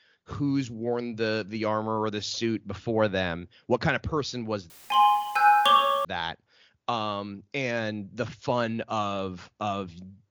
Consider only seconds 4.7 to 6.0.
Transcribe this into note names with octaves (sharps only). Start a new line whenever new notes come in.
G#5 C6 F#7
G#5 E6 F#6 G6
C#5 C#6 D6 F7 G7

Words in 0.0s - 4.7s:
who's worn the the armor or the suit before them, what kind of person was